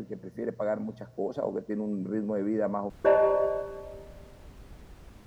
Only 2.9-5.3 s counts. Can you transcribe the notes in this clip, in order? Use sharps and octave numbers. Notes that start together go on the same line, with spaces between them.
G4 C5 D5 D#5 A5 A#5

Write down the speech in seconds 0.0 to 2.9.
y que prefiere pagar muchas cosas o que tiene un ritmo de vida más o